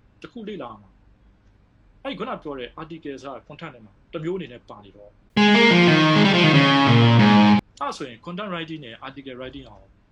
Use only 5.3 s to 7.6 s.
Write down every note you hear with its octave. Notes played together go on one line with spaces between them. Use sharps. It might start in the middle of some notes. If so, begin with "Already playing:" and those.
G#3
A#3
F3
D#3
G#3
G3
F3
D#3
C#3
A#2
G#2